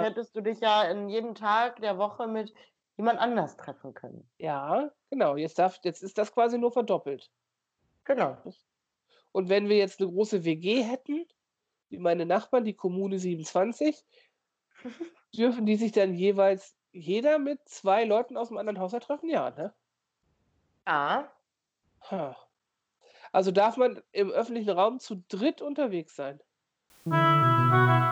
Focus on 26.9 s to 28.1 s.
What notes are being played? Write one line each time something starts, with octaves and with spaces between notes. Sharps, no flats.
E3
D3 E4
B2 E4
B2
B2 F#4
E4